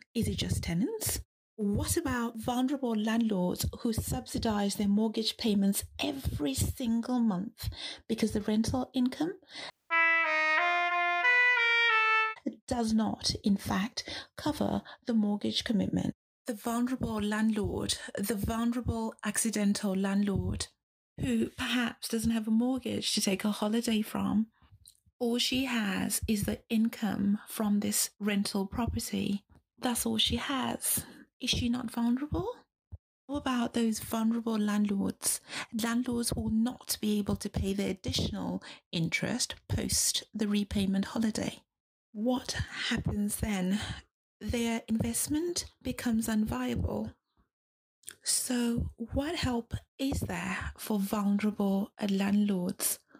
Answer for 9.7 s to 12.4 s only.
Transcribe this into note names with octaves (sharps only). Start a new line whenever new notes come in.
E4
D#4
F4
F4
B4
A#4
A4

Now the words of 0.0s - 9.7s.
Is it just tenants? What about vulnerable landlords who subsidize their mortgage payments every single month because the rental income